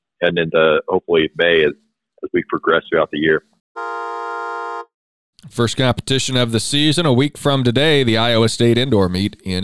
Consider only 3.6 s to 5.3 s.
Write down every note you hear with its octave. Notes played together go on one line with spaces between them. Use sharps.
F4 G#4 A#4